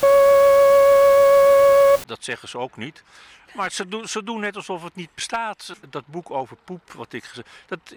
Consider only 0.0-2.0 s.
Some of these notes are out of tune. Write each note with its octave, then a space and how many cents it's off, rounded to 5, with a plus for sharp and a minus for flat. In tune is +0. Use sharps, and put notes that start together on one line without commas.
C#5 +5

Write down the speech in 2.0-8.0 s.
dat zeggen ze ook niet. Maar ze doen, ze doen net alsof het niet bestaat. Dat boek over poep, wat ik gezegd dat